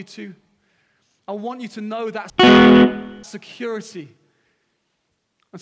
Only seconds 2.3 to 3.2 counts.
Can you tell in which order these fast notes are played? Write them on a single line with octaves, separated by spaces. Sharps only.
F#4 B3 G#3